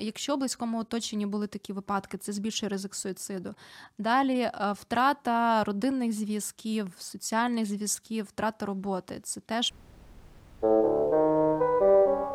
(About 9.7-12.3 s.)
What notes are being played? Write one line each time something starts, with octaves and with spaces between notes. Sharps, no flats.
A2
D2
D#3
B4
G3
C#4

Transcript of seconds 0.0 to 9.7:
якщо в близькому оточенні були такі випадки, це збільшує ризик суїциду. Далі е, втрата родинних зв'язків, соціальних зв'язків, втрата роботи це теж